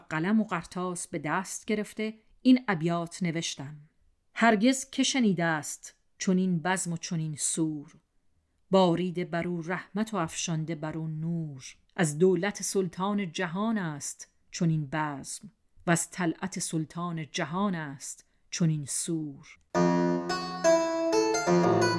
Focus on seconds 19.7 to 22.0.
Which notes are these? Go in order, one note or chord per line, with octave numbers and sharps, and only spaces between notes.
F2
F#4
E4
A4
F5
F2
A1
B4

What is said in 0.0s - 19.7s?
قلم و قرتاس به دست گرفته این ابیات نوشتم. هرگز که شنیده است چنین بزم و چنین سور. بارید برو رحمت و افشانده برو نور. از دولت سلطان جهان است چنین بزم و از طلعت سلطان جهان است چنین سور.